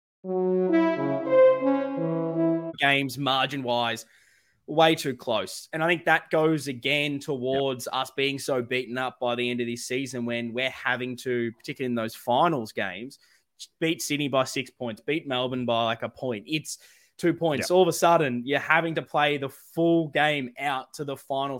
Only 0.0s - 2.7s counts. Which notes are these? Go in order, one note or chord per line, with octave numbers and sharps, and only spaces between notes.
F#3
E4
C#3
C5
C#4
E3
E4